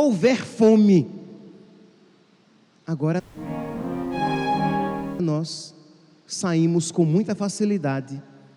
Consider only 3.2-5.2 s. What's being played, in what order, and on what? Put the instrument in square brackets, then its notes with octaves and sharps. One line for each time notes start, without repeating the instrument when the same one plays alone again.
[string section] D#3 A#3 C#4
C#3 F3 C4
D#3 G3 C4 G#5
D#3 G3 C#4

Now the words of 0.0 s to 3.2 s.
houver fome. Agora